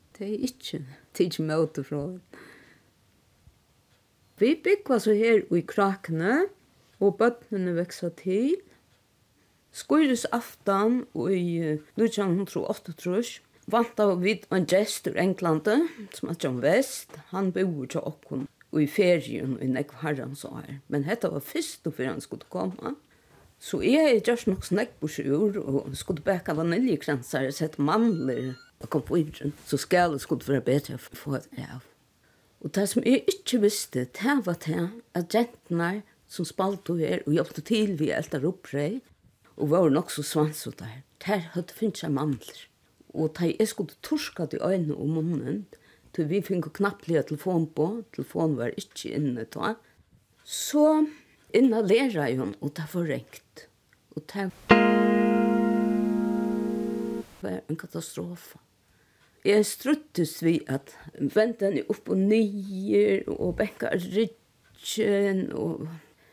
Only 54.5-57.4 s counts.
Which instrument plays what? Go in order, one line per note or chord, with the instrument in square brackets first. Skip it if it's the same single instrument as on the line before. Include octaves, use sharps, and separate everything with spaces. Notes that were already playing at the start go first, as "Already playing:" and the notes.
[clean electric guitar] G#3 A#3 F4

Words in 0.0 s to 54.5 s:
Det er ikke tids møte fra henne. Vi byggva så her i krakene, og bøttene veksa til. Skøyres aftan i 1908 vant av vid en gest ur Englande, som er John West, han bor til okkon og i ferien i nekv herren så her. Men dette var først og før han skulle komme. Så jeg er just nok snakk på sjur, og skulle bæka vaniljekransar og sett mandler og kom på idren. så skal jeg skulle være bedre for å få det av. Og det som jeg ikke visste, det var det at jentene som spalte her og hjelpte til vi eldre opprøy, og var nok så svans og der. Der hadde finnet seg mandler. Og da jeg skulle torska til øynene og munnen, til vi fikk knapplige telefon på, Telefonen var ikke inne da. Så inhalera hun, og det var rengt. Og det